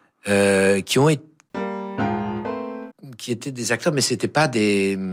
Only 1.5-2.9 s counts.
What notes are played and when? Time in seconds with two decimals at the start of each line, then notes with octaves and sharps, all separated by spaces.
1.54 G3 A#3
1.98 D#1 G#2 F3 F4 G5
2.44 A3 A#3 C4 B4 C5